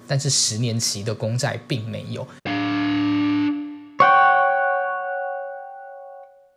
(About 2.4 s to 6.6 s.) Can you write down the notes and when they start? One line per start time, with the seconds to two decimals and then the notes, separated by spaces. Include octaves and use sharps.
2.47 D4 F5
4.00 C#5 F#5 G5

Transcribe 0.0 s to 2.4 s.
但是十年期的公债并没有，